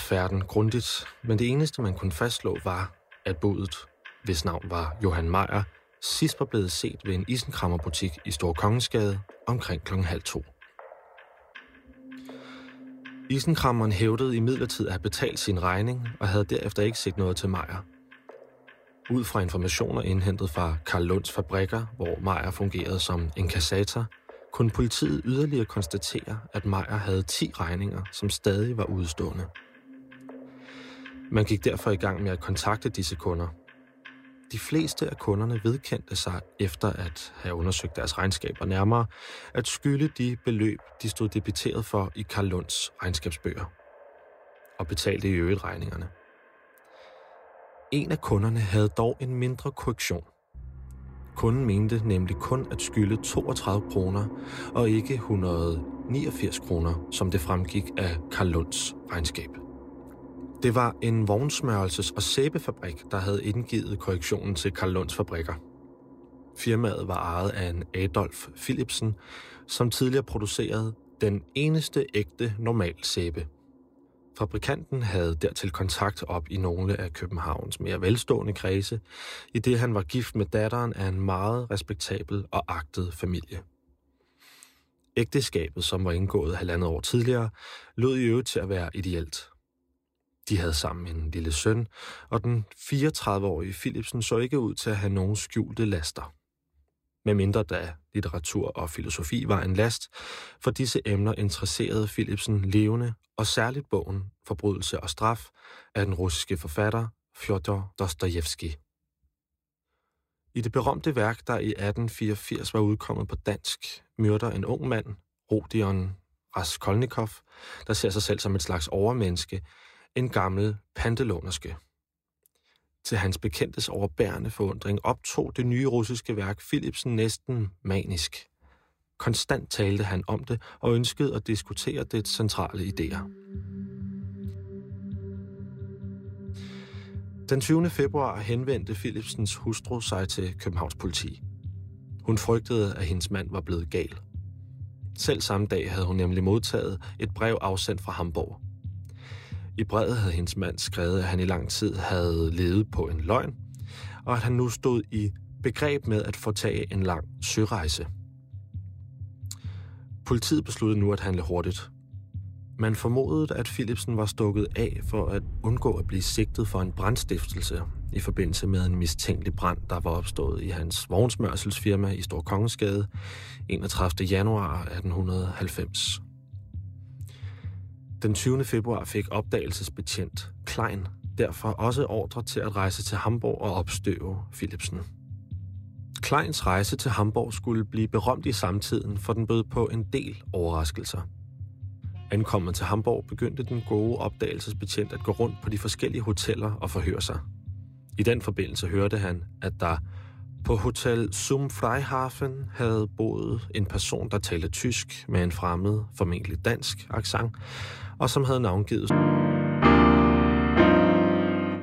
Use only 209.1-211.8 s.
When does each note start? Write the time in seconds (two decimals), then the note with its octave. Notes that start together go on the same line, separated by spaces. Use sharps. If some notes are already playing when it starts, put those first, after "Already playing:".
Already playing: G2 D3 F3 A#3 D#4
209.82 D2 C3 F3 A#3 D4
210.76 G2 F3 C4 D#4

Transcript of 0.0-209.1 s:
færden grundigt, men det eneste, man kunne fastslå, var, at budet, hvis navn var Johan Meyer, sidst var blevet set ved en isenkrammerbutik i Stor Kongensgade omkring kl. halv to. Isenkrammeren hævdede i midlertid at have betalt sin regning og havde derefter ikke set noget til Meyer. Ud fra informationer indhentet fra Karl Lunds fabrikker, hvor Meyer fungerede som inkassator, kunne politiet yderligere konstatere, at Meyer havde 10 regninger, som stadig var udstående. Man gik derfor i gang med at kontakte disse kunder. De fleste af kunderne vedkendte sig, efter at have undersøgt deres regnskaber nærmere, at skylde de beløb, de stod debiteret for i Karl Lunds regnskabsbøger, og betalte i øvrigt regningerne. En af kunderne havde dog en mindre korrektion. Kunden mente nemlig kun at skylde 32 kroner, og ikke 189 kroner, som det fremgik af Karl Lunds regnskab. Det var en vognsmørelses- og sæbefabrik, der havde indgivet korrektionen til Karl Lunds fabrikker. Firmaet var ejet af en Adolf Philipsen, som tidligere producerede den eneste ægte normal sæbe. Fabrikanten havde dertil kontakt op i nogle af Københavns mere velstående kredse, i det han var gift med datteren af en meget respektabel og agtet familie. Ægteskabet, som var indgået halvandet år tidligere, lød i øvrigt til at være ideelt. De havde sammen en lille søn, og den 34-årige Philipsen så ikke ud til at have nogen skjulte laster. Med mindre da litteratur og filosofi var en last, for disse emner interesserede Philipsen levende, og særligt bogen Forbrydelse og straf af den russiske forfatter Fjodor Dostojevski. I det berømte værk, der i 1884 var udkommet på dansk, myrder en ung mand, Rodion Raskolnikov, der ser sig selv som et slags overmenneske, en gammel pantelånerske. Til hans bekendtes overbærende forundring optog det nye russiske værk Philipsen næsten manisk. Konstant talte han om det og ønskede at diskutere det centrale idéer. Den 20. februar henvendte Philipsens hustru sig til Københavns politi. Hun frygtede, at hendes mand var blevet gal. Selv samme dag havde hun nemlig modtaget et brev afsendt fra Hamburg. I brevet havde hendes mand skrevet, at han i lang tid havde levet på en løgn, og at han nu stod i begreb med at foretage en lang sørejse. Politiet besluttede nu at handle hurtigt. Man formodede, at Philipsen var stukket af for at undgå at blive sigtet for en brandstiftelse i forbindelse med en mistænkelig brand, der var opstået i hans vognsmørselsfirma i Stor Kongensgade 31. januar 1890. Den 20. februar fik opdagelsesbetjent Klein derfor også ordre til at rejse til Hamburg og opstøve Philipsen. Kleins rejse til Hamburg skulle blive berømt i samtiden, for den bød på en del overraskelser. Ankommet til Hamburg begyndte den gode opdagelsesbetjent at gå rundt på de forskellige hoteller og forhøre sig. I den forbindelse hørte han, at der på Hotel Zum Freihafen havde boet en person, der talte tysk med en fremmed, formentlig dansk accent, og som havde navngivet